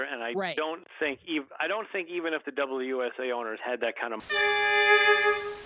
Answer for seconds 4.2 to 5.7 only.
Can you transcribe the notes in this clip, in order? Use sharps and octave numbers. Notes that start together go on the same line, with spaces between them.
G#4 D5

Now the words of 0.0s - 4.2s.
And I Right. don't think even I don't think even if the WUSA owners had that kind of